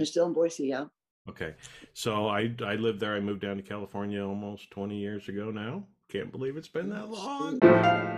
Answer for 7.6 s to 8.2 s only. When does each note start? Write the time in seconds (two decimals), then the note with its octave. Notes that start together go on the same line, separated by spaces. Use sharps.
7.62 A2 F3 A3
7.84 F5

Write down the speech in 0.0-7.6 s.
you're still in Boise. Yeah. Okay, so I I lived there. I moved down to California almost 20 years ago now. Can't believe it's been that long.